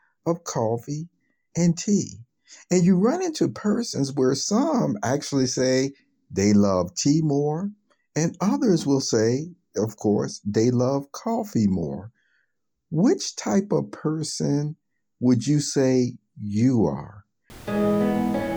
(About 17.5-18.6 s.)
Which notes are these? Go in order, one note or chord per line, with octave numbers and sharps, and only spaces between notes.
G#2 E3 G#3
B3
E3 C#4